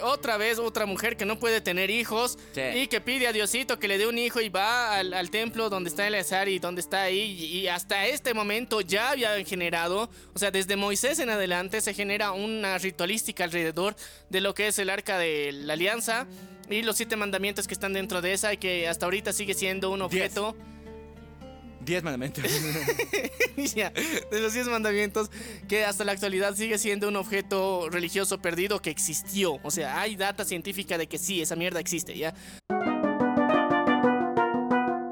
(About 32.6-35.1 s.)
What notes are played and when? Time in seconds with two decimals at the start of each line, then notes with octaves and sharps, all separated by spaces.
32.70 G#3 F#4 F#5
32.81 F5
32.86 B3 D#4 D#5
33.03 G#3 D4 D5
33.20 B3 D4 B4
33.37 B3 D4 D5
33.49 D#5
33.53 D4 F4 D5
33.70 D4 F4 D5
33.87 B3 D4 D5
34.03 B3 B4
34.21 F4
34.37 F4 A#4
34.54 B3
34.71 B3 B4
34.88 F4